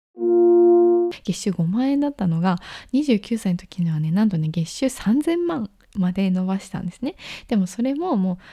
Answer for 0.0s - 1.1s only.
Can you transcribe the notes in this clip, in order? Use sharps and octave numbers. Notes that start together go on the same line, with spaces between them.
A#3 F4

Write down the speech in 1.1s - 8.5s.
月収5万円だったのが 29歳の時にはねなんとね月収3000万。まで伸ばしたんですね。でもそれももう